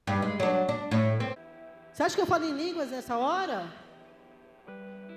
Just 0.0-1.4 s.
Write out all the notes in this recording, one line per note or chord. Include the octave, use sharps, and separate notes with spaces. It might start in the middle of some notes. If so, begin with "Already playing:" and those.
G2
G#3
F#3 D4
D4
A2
C4